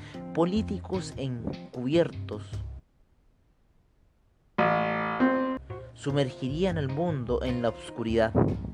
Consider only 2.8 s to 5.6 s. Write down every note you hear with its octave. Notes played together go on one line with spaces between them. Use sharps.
A1
C4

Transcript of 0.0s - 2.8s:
Políticos encubiertos